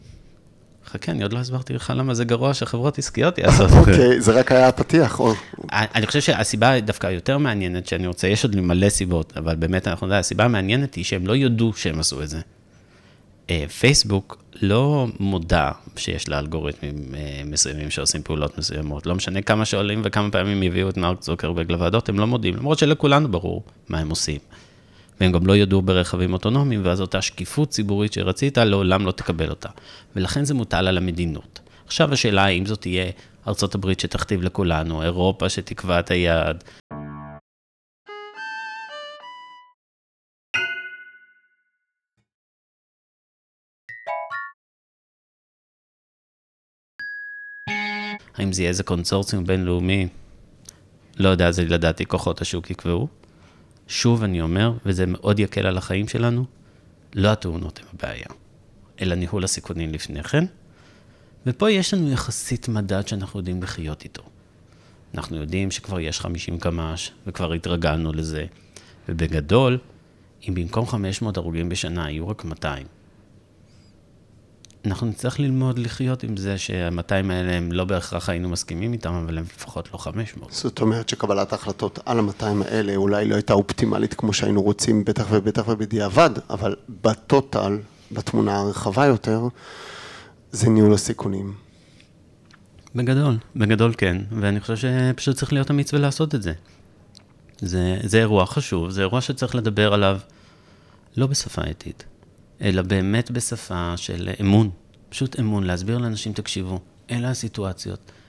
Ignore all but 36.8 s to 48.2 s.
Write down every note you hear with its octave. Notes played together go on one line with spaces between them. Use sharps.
D2
G#4
A5 G6
D5
B5
F#6 C7 D#7 F7
A#6 B6
D5 E5 F5 G#5 B5 C#7
C#6 F6 A6 A#6
G#6
G#3 G#5 A6 C#7